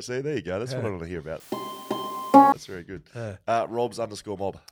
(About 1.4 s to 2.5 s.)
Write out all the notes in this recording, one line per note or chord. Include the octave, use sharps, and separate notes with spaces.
C6
C6
C#4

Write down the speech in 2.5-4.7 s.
That's very good. Uh, Rob's underscore mob.